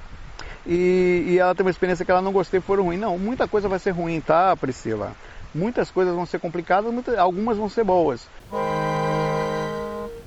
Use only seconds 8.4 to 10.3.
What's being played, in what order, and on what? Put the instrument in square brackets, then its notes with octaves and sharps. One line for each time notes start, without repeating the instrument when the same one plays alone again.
[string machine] D#3 G6 B6 [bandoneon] G#3 [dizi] A#4 [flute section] C5 G5 B5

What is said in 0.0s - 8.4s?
e, e ela tem uma experiência que ela não gostei foram ruim. Não, muita coisa vai ser ruim, tá, Priscila? Muitas coisas vão ser complicadas, muitas, algumas vão ser boas.